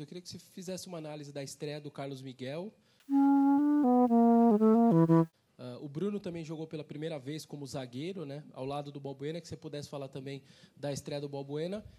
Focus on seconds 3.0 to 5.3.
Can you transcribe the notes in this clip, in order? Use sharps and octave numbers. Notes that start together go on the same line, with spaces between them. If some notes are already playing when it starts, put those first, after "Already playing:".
C#4
D4
B3
A#3
G#3
A3
A#3
E3
E3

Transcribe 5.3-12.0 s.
Uh, o Bruno também jogou pela primeira vez como zagueiro, né, ao lado do Balbuena, que você pudesse falar também da estreia do Balbuena.